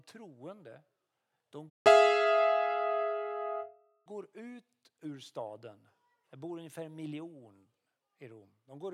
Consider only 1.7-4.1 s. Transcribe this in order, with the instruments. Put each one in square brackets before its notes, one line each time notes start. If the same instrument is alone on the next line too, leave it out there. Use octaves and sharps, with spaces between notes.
[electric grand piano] G#4 E5 F5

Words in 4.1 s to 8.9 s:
går ut ur staden. Det bor ungefär en miljon i Rom. De går